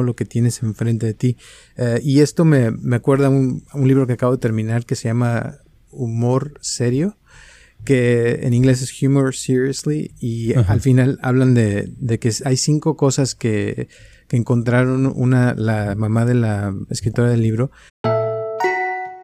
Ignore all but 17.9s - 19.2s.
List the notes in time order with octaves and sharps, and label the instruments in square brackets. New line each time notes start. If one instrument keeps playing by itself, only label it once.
[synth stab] A#2 [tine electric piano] A4 E5
[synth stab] F#4 A#5 [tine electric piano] F#5 B6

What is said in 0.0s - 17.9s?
Lo que tienes enfrente de ti. Eh, y esto me, me acuerda a un, un libro que acabo de terminar que se llama Humor Serio que en inglés es Humor Seriously, y al final hablan de, de, que hay cinco cosas que, que, encontraron una, la mamá de la escritora del libro,